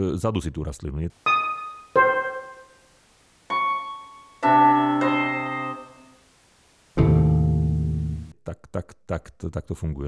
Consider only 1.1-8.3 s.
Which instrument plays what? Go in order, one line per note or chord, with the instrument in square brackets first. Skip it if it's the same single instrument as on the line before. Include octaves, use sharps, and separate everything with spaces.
[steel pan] D#6
C5
[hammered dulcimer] C#6
C3 D4 E5
C5 D#5
[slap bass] D#2 A2 C3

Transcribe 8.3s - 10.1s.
Tak, tak, tak, to, tak to funguje.